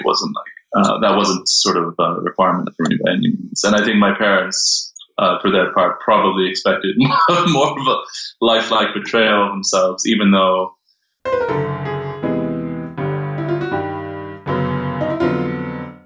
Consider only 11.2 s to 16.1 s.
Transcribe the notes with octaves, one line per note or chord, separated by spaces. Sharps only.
C5
B4
A#4
F#1 F#2 D3 A4
G#4
E2 C3 E3 G#3 B3
G1 G2 D3 G3
E4
F4
F#4
G2 D#3 G3 G4
G1 F#2 C#3 F#3 B3
D#4
E4
F2 D3 F#3 B3 F4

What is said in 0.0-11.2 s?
It wasn't like uh, that wasn't sort of a requirement for me by any means. And I think my parents, uh, for their part, probably expected more of a lifelike portrayal of themselves, even though